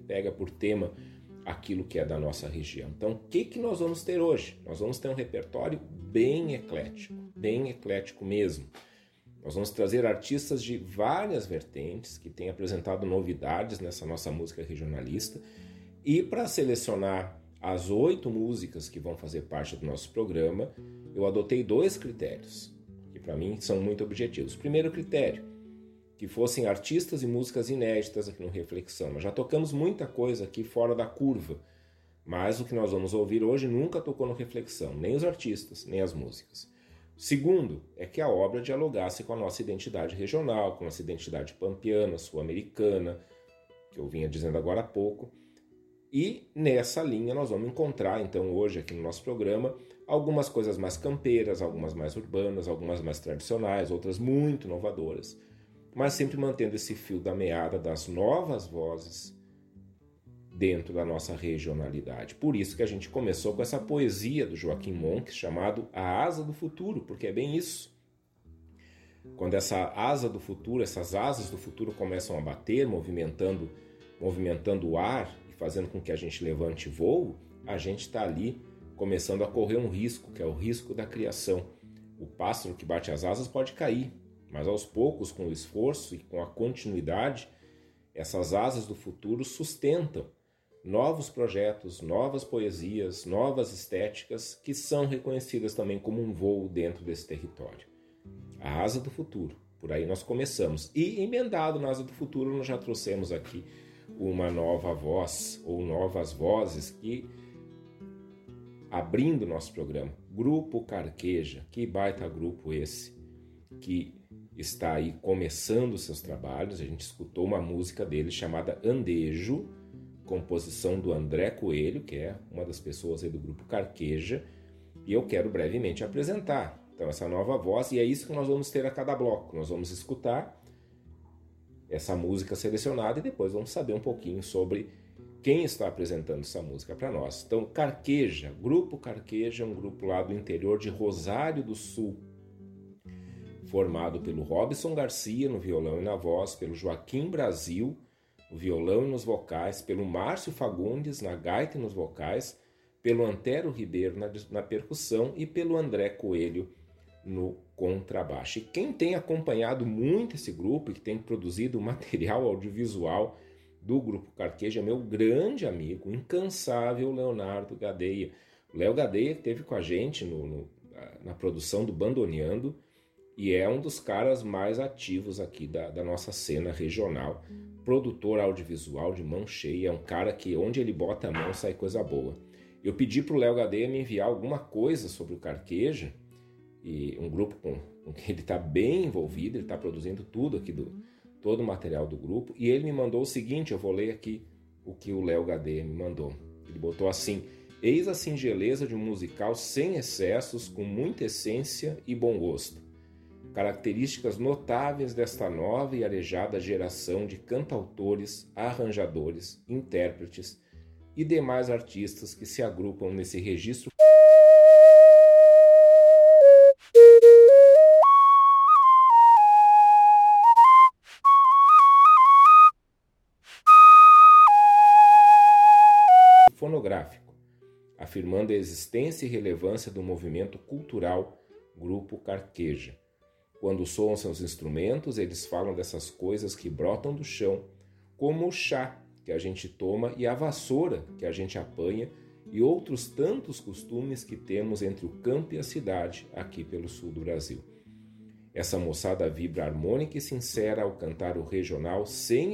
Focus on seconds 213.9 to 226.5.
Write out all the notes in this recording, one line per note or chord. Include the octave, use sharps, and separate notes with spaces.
D#5
C#5
A#4
A#4
C#5
D#5
C#6
D#6
C#6
C6
A#5
G#5
A#5
A#5
C6
C#6
C6
C#6
D#6
C#6
D#6
C6
C#6
D#6
D#6
G#5
F#5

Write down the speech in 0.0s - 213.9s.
pega por tema aquilo que é da nossa região. Então, o que, que nós vamos ter hoje? Nós vamos ter um repertório bem eclético, bem eclético mesmo. Nós vamos trazer artistas de várias vertentes que têm apresentado novidades nessa nossa música regionalista. E para selecionar as oito músicas que vão fazer parte do nosso programa, eu adotei dois critérios, que para mim são muito objetivos. Primeiro critério, que fossem artistas e músicas inéditas aqui no Reflexão. Nós já tocamos muita coisa aqui fora da curva, mas o que nós vamos ouvir hoje nunca tocou no Reflexão, nem os artistas, nem as músicas. Segundo, é que a obra dialogasse com a nossa identidade regional, com a nossa identidade pampiana, sul-americana, que eu vinha dizendo agora há pouco. E nessa linha nós vamos encontrar, então, hoje aqui no nosso programa, algumas coisas mais campeiras, algumas mais urbanas, algumas mais tradicionais, outras muito inovadoras, mas sempre mantendo esse fio da meada das novas vozes dentro da nossa regionalidade. Por isso que a gente começou com essa poesia do Joaquim Monks chamado A Asa do Futuro, porque é bem isso. Quando essa asa do futuro, essas asas do futuro começam a bater, movimentando, movimentando o ar e fazendo com que a gente levante voo, a gente está ali começando a correr um risco, que é o risco da criação. O pássaro que bate as asas pode cair, mas aos poucos, com o esforço e com a continuidade, essas asas do futuro sustentam novos projetos, novas poesias, novas estéticas que são reconhecidas também como um voo dentro desse território. A Asa do Futuro, por aí nós começamos. E emendado na Asa do Futuro, nós já trouxemos aqui uma nova voz ou novas vozes que abrindo nosso programa. Grupo Carqueja, que baita grupo esse que está aí começando seus trabalhos. A gente escutou uma música dele chamada Andejo composição do André Coelho, que é uma das pessoas aí do grupo Carqueja, e eu quero brevemente apresentar. Então, essa nova voz, e é isso que nós vamos ter a cada bloco. Nós vamos escutar essa música selecionada e depois vamos saber um pouquinho sobre quem está apresentando essa música para nós. Então, Carqueja, Grupo Carqueja um grupo lá do interior de Rosário do Sul, formado pelo Robson Garcia no violão e na voz, pelo Joaquim Brasil no violão e nos vocais, pelo Márcio Fagundes na gaita e nos vocais, pelo Antero Ribeiro na, na percussão e pelo André Coelho no contrabaixo. E quem tem acompanhado muito esse grupo e que tem produzido material audiovisual do Grupo Carqueja é meu grande amigo, incansável Leonardo Gadeia. O Léo Gadeia esteve com a gente no, no, na produção do Bandoneando e é um dos caras mais ativos aqui da, da nossa cena regional produtor audiovisual de mão cheia, é um cara que onde ele bota a mão sai coisa boa. Eu pedi para o Léo Gadeia me enviar alguma coisa sobre o Carqueja, e um grupo com, com que ele está bem envolvido, ele está produzindo tudo aqui, do, todo o material do grupo, e ele me mandou o seguinte, eu vou ler aqui o que o Léo Gadeia me mandou. Ele botou assim, eis a singeleza de um musical sem excessos, com muita essência e bom gosto. Características notáveis desta nova e arejada geração de cantautores, arranjadores, intérpretes e demais artistas que se agrupam nesse registro